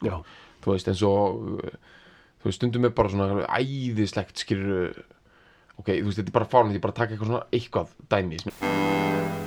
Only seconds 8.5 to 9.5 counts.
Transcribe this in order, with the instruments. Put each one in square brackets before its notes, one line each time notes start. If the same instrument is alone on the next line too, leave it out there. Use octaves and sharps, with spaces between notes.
[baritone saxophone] G2 [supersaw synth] E3 G#3 B3